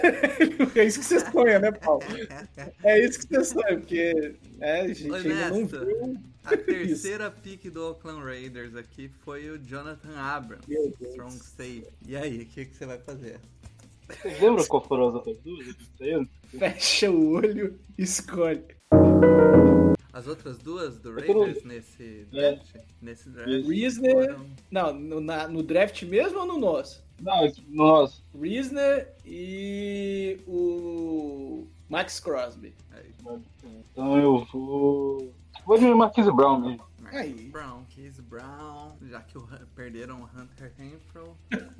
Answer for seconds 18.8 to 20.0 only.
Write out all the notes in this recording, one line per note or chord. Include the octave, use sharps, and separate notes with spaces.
F#1 F#2 D#3 D#5
B4
A#4
F2 D#3 G#3 C#4 B4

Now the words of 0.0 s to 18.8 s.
é isso que você sonha, né, Paulo? É isso que você sonha, porque é, a gente ainda não viu. A terceira pick do Oakland Raiders aqui foi o Jonathan Abrams, strong safety. E aí, o que, que você vai fazer? Vocês lembram qual foram as outras duas? Fecha o olho e escolhe.